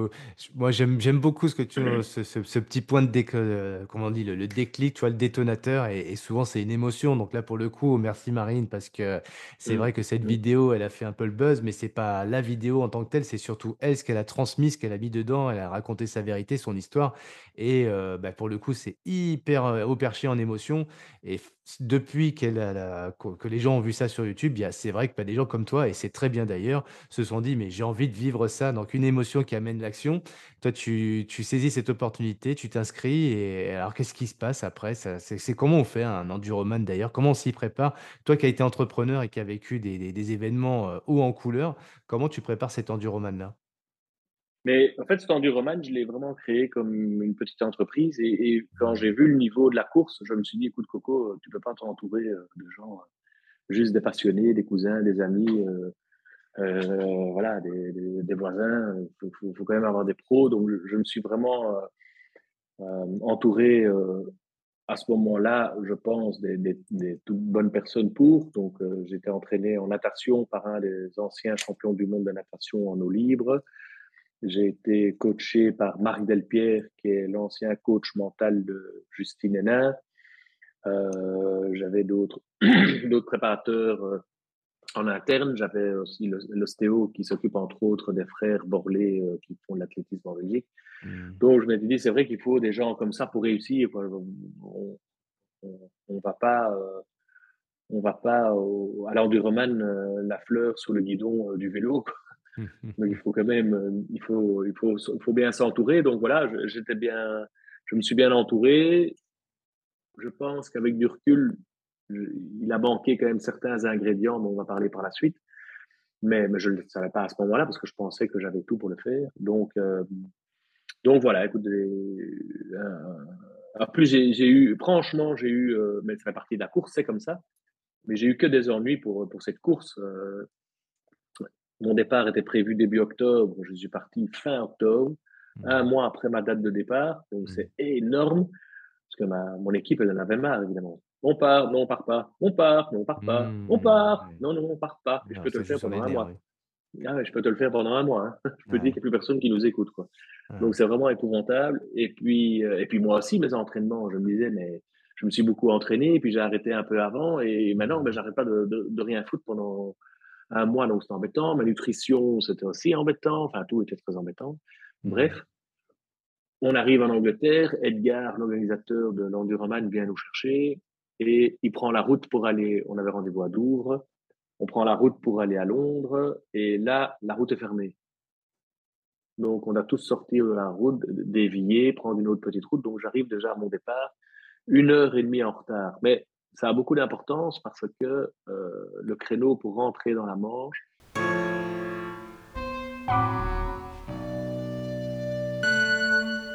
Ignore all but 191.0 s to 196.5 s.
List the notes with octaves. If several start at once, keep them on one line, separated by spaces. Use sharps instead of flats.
A2 F3 C#5
B3 C5
A2 F#3 C4 F#5 B5 D6
D#1
B1 D5
A3 F#6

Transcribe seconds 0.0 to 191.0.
moi j'aime j'aime beaucoup ce que tu ce, ce, petit point de déc... Euh, comment on dit le, déclic, tu vois, le détonateur et, souvent c'est une émotion. Donc là pour le coup, merci Marine parce que c'est mmh. vrai que cette mmh. vidéo, elle a fait un peu le buzz, mais c'est pas la vidéo en tant que telle, c'est surtout elle ce qu'elle a transmis, ce qu'elle a mis dedans. Elle a raconté sa vérité, son histoire et euh, bah, pour le coup c'est hyper euh, haut perché en émotion et depuis que les gens ont vu ça sur YouTube, c'est vrai que des gens comme toi, et c'est très bien d'ailleurs, se sont dit, mais j'ai envie de vivre ça, donc une émotion qui amène l'action. Toi, tu, tu saisis cette opportunité, tu t'inscris, et alors qu'est-ce qui se passe après? C'est comment on fait un enduroman d'ailleurs? Comment on s'y prépare? Toi qui as été entrepreneur et qui as vécu des, des, événements euh, hauts en couleur, comment tu prépares cet enduroman-là mais en fait, cet enduroman, je l'ai vraiment créé comme une petite entreprise. Et, quand j'ai vu le niveau de la course, je me suis dit, écoute, Coco, tu peux pas t'entourer euh, de gens, euh, juste des passionnés, des cousins, des amis, euh, euh, voilà, des, voisins. Il faut, quand même avoir des pros. Donc, je, me suis vraiment euh, entouré à ce moment-là, je pense, des, toutes bonnes personnes pour. Donc, j'étais entraîné en natation par un des anciens champions du monde de natation en eau libre. J'ai été coaché par Marc Delpierre, qui est l'ancien coach mental de Justine Hénin. Euh, J'avais d'autres d'autres préparateurs euh, en interne. J'avais aussi l'ostéo qui s'occupe entre autres des frères Borlé euh, qui font de l'athlétisme en Belgique. Hmm. Donc je m'étais dit c'est vrai qu'il faut des gens comme ça pour réussir. On, on, on va pas euh, on va pas à l'enduroman euh, la fleur sous le guidon du vélo. Donc il faut quand même, euh, il faut, il faut, il faut bien s'entourer. Donc voilà, j'étais bien, je me suis bien entouré. Je pense qu'avec du recul, il a manqué quand même certains ingrédients dont on va parler par la suite. Mais, mais je ne le savais pas à ce moment-là parce que je pensais que j'avais tout pour le faire. Donc, euh, donc voilà, écoute, euh, plus j'ai eu, franchement, j'ai eu, euh, mais c'est la partie de la course, c'est comme ça. Mais j'ai eu que des ennuis pour, pour cette course. Mon départ était prévu début octobre. Je suis parti fin octobre, mmh. un mois après ma date de départ. Donc, mmh. c'est énorme. Parce que ma, mon équipe, elle en avait marre, évidemment. On part, non, on part pas. On part, non, on part pas. Mmh. On part, non, non, on part pas. je peux te le faire pendant un mois. Ah, je peux te le faire pendant un mois. Hein. Je peux te dire qu'il n'y a plus personne qui nous écoute. Quoi. Donc, c'est vraiment épouvantable. Et puis, euh, et puis moi aussi, mes entraînements, je me disais, mais je me suis beaucoup entraîné, et puis j'ai arrêté un peu avant, et maintenant, mais j'arrête pas de, de, de, rien foutre pendant un mois, donc c'était embêtant. Ma nutrition, c'était aussi embêtant. Enfin, tout était très embêtant. Mhm. Bref, on arrive en Angleterre. Edgar, l'organisateur de l'Enduroman, vient nous chercher et il prend la route pour aller. On avait rendez-vous à Douvres. On prend la route pour aller à Londres et là, la route est fermée. Donc, on a tous sorti de la route, dévier, prendre une autre petite route. Donc, j'arrive déjà à mon départ une heure et demie en retard. Mais ça a beaucoup d'importance parce que euh, le créneau pour rentrer dans la Manche